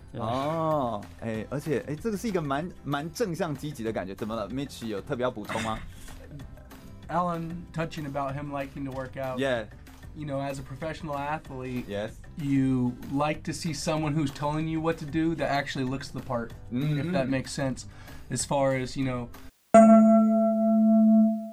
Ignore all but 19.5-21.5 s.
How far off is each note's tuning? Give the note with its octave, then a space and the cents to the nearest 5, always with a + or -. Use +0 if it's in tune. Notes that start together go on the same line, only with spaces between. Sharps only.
A3 -15 E5 +35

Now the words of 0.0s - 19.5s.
哦，哎、欸，而且哎、欸，这个是一个蛮蛮正向积极的感觉。怎么了，Mitch 有特别要补充吗？Alan touching about him liking to work out. Yeah. You know, as a professional athlete, yes, you like to see someone who's telling you what to do that actually looks the part. Mm-hmm. If that makes sense. As far as you know,